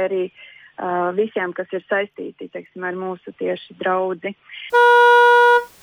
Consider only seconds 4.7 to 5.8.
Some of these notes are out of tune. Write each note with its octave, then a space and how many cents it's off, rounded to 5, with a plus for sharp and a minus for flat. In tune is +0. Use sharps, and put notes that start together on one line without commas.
B4 -45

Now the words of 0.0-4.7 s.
arī uh, visiem, kas ir saistīti, teiksim, ar mūsu tieši draudzi.